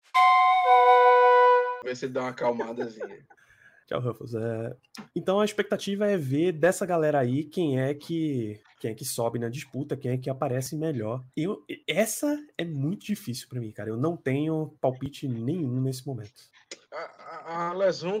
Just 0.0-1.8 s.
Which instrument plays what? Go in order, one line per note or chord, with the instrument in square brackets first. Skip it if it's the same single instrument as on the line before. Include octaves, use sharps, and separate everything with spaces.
[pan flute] F#5 [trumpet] C6
[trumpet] B4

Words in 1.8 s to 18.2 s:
ver se ele dá uma acalmadazinha. Tchau, Ruffles. É, Então a expectativa é ver dessa galera aí quem é que quem é que sobe na disputa, quem é que aparece melhor. Eu, essa é muito difícil pra mim, cara. Eu não tenho palpite nenhum nesse momento. A, a- lesão